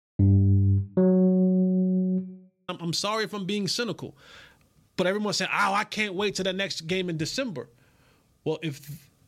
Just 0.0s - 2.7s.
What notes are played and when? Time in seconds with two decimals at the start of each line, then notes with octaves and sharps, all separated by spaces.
0.19 G2
0.97 F#3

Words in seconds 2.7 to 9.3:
I'm, I'm sorry if I'm being cynical, but everyone's saying, oh, I can't wait to the next game in December. Well, if